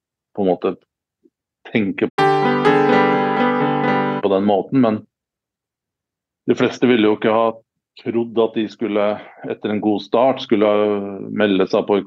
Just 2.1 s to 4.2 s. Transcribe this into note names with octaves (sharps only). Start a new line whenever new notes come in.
D3 G4
G3 B3
D3 G#4
G3 B3
D3
G3 B3
D3
G3 B3